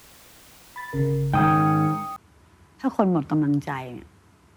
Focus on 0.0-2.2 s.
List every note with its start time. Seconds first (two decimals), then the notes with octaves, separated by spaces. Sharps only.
0.76 B5 A6
0.93 G1 C#3 A#4
1.33 G#2 D#3 C#4 G5 D#6
1.48 C#7